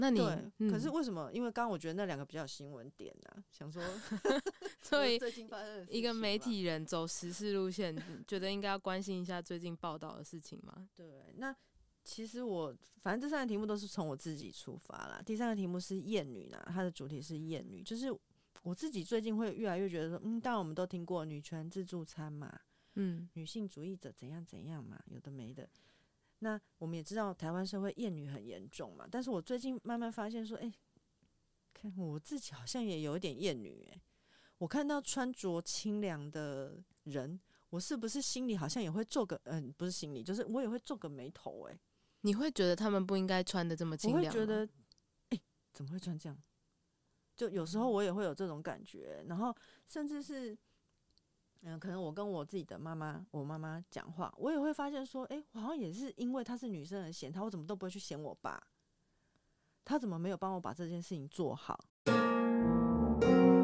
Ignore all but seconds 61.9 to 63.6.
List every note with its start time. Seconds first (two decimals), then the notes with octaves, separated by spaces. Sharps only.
62.06 F3 G#3 A#3
62.59 A1 E3
62.92 D2
63.22 F#3 C4 A#4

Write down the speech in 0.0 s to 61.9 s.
那你对，嗯、可是为什么？因为刚刚我觉得那两个比较有新闻点呢、啊，想说，所以最近发生的一个媒体人走时事路线，觉得应该要关心一下最近报道的事情吗？对，那其实我反正这三个题目都是从我自己出发啦。第三个题目是厌女呢，它的主题是厌女，就是我自己最近会越来越觉得说，嗯，当然我们都听过女权自助餐嘛，嗯，女性主义者怎样怎样嘛，有的没的。那我们也知道台湾社会厌女很严重嘛，但是我最近慢慢发现说，哎、欸，看我自己好像也有一点厌女，哎，我看到穿着清凉的人，我是不是心里好像也会皱个，嗯，不是心里，就是我也会皱个眉头，哎，你会觉得他们不应该穿的这么清凉？我会觉得，哎、欸，怎么会穿这样？就有时候我也会有这种感觉，然后甚至是。嗯，可能我跟我自己的妈妈，我妈妈讲话，我也会发现说，哎、欸，我好像也是因为她是女生而嫌她，我怎么都不会去嫌我爸。他怎么没有帮我把这件事情做好？